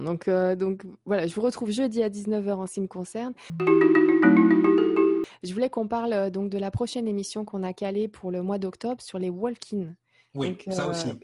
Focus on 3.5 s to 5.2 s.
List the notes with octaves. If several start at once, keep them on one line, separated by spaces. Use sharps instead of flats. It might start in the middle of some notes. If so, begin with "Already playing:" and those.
Already playing: E3
F#4
E4 G4
D#4 F#4
D#4 F#4
E4
F#3 A3 C4 D#4
E4
D#4 F#4
E4 G4
F#4 A4
E4 G4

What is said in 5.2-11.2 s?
Je voulais qu'on parle euh, donc de la prochaine émission qu'on a calée pour le mois d'octobre sur les walk-in. Oui, ça euh, aussi.